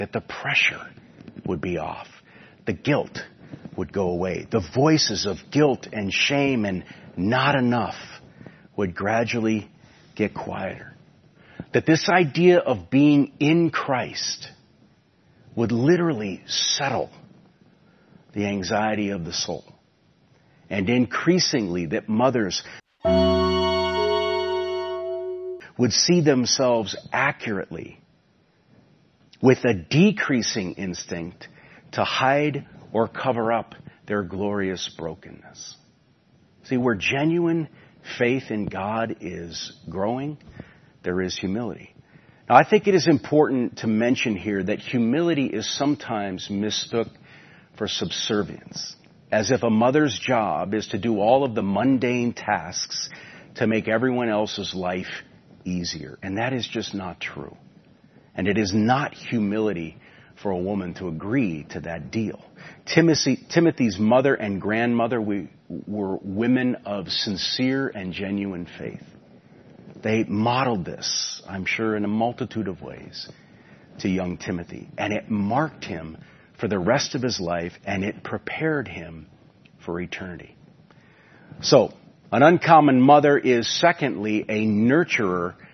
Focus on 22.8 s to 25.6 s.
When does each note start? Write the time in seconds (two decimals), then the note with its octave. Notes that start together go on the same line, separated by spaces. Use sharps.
23.05 E2 F#3 C4 F#4 E5 A#5 C#6 F#6
23.97 G#4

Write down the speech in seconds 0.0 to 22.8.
That the pressure would be off. The guilt would go away. The voices of guilt and shame and not enough would gradually get quieter that this idea of being in Christ would literally settle the anxiety of the soul. And increasingly that mothers